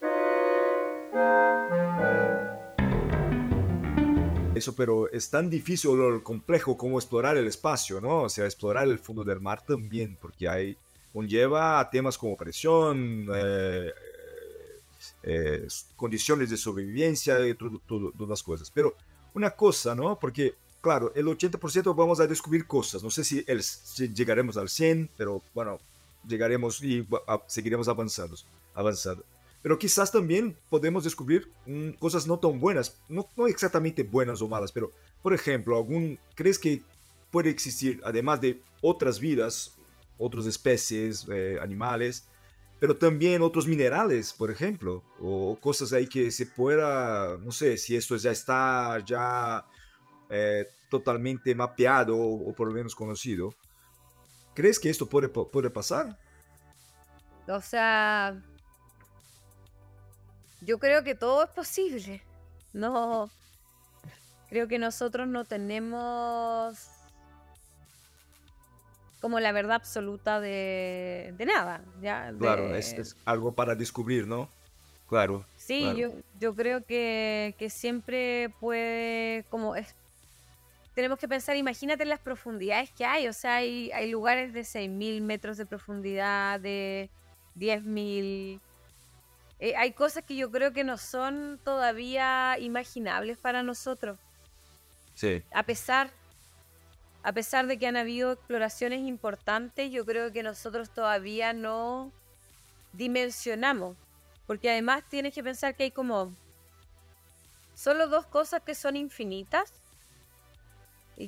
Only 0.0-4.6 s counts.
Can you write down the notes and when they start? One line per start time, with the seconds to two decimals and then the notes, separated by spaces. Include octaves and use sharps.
0.02 D#4 F4 F#4 B4 C#5 D#5
1.13 A#3 D#4 G#4 C5
1.70 F3
1.97 C2 A2 G#3 C#4 B4
2.78 C2
2.91 D#1
3.12 G1
3.32 B3
3.51 F#2
3.69 F3
3.83 D2
3.97 D4
4.16 E2
4.36 F2